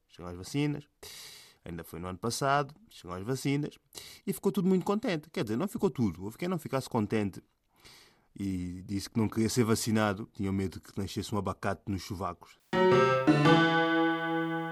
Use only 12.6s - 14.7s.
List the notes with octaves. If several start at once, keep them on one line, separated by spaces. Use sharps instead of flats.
F#3
C3
D3
E3